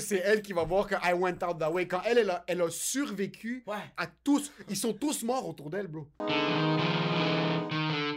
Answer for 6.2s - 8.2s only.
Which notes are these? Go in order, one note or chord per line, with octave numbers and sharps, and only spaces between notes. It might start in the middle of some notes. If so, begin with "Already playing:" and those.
Already playing: G#3 B3 D#4
D3
E3
D#3
D#3 F3
D3 E3
D#3
D3